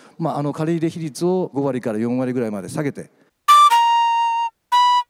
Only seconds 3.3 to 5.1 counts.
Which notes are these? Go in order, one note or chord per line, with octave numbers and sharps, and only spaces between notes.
D6
A#5
B5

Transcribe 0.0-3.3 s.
まあ、あの借り入れ比率を5割から4割ぐらいまで下げて、